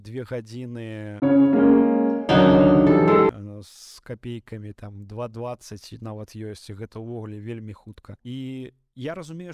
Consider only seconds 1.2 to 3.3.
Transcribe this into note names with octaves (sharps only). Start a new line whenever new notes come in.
C#3 C#5
G#3 A#3 C#4
C#2 D3 D#3 F#3 D4 D#4
E3 G3 A4
G#3 G4 A4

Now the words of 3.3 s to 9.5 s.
з капейкамі там 220 нават ёсць гэта ўвогуле вельмі хутка. І я разумею